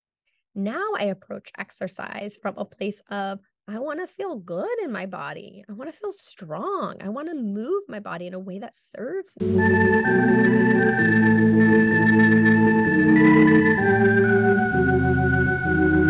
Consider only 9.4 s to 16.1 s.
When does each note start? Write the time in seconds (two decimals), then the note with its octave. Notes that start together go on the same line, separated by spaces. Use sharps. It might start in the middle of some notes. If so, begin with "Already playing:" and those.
Already playing: G2 F#3 A3
9.58 A5
10.00 A5
10.05 B2 F#3 A3 G5
10.28 A5
10.46 B5
10.52 A5
10.75 G5
10.89 G5
10.98 A2 E3 A3 A5
11.60 A5
11.91 A2 E3 A3 A5
12.38 A5
12.85 F#2 D#3 A3 A5
13.16 B5
13.47 A5
13.78 A2 G3 G5
14.24 F#5
14.71 E2 C3 F#3
15.64 E2 D#3 F#3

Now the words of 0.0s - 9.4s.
Now I approach exercise from a place of I want to feel good in my body. I want to feel strong. I want to move my body in a way that serves